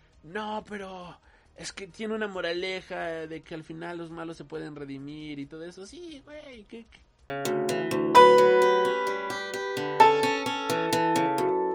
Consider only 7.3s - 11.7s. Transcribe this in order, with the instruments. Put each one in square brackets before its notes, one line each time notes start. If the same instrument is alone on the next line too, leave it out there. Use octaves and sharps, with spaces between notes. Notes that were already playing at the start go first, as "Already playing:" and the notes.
Already playing: [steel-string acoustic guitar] C#3
D2
E3
D2
[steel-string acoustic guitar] F#3 [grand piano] B4 B5
[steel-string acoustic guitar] F#3
G4
C#4
G3
G4
G4
D3
[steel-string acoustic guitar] C#4 [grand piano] A4 A5
[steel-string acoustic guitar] C#4
C#4
E3
E3
C#3
F#2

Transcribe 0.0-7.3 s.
no, pero es que tiene una moraleja de que al final los malos se pueden redimir y todo eso. Sí, güey, ¿qué,